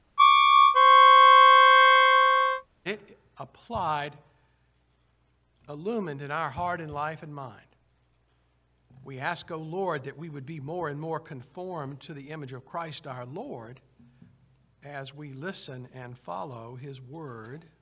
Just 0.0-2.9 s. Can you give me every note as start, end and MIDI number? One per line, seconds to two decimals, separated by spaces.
0.20 0.69 85
0.20 0.69 86
0.76 2.55 72
0.76 2.55 85